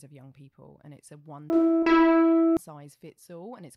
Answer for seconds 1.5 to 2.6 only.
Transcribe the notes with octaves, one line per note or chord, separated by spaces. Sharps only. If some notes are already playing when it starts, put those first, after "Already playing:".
Already playing: E4
E4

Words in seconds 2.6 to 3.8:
size fits all and it's